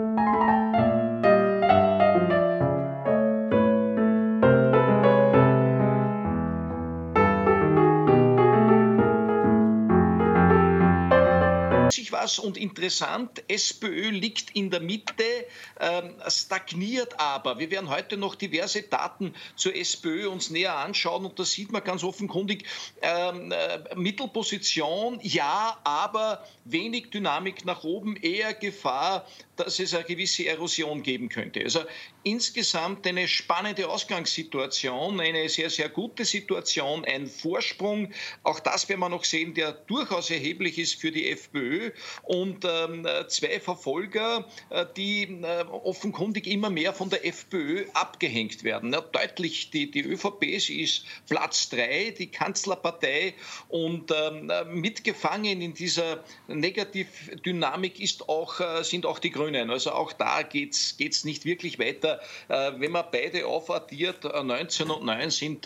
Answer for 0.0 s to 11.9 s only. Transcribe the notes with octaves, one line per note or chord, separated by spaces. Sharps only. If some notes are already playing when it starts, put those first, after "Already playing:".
Already playing: A3
G#5 A#5
C6
A3 B5
A#5
G5 A5
F5
A#2 D5 E5
G3 D#5 F5
F5
G2 E5 F#5
D#5 F5
F3
D5 E5
C#3 D5 E5
A3 C#5 D#5
A2 B4 C#5
A3
C3 A#4 C5
A4 B4
G#3
B4 C#5
C3 A4 B4
G#3
E2
E2
G2 A4 B4
G4 A4
D#3
F#4 G#4
B2 G4
F#4 G#4
A3
G4 A4
A2 G#4 A#4
G#4 A#4
A2
F2 F#4 G#4
G#4 A#4
F2
G4 A4
F2
C5 D5
F2
C5 D5
B2 B4 C#5